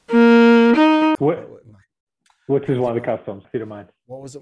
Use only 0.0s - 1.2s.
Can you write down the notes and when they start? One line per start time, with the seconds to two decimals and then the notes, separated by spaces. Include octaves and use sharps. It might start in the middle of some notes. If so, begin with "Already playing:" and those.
0.11 A#3
0.76 D#4